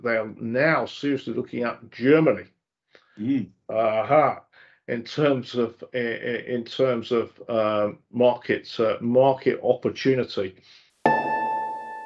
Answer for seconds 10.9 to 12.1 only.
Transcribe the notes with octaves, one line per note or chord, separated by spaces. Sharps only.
A5